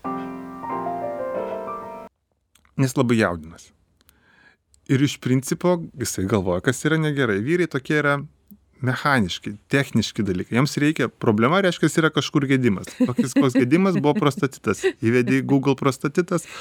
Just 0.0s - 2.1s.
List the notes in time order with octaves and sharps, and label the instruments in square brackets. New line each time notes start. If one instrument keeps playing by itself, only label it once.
[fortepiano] F2 C3 G3 C4 G4 [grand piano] D6
[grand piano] A#5
[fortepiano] A#2 F3 C4 E4 G4 [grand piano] C6
[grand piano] F5
D5
C5
[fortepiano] G3 A#3 E4 A4 C5 [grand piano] D5
[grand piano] E5
D6
A#5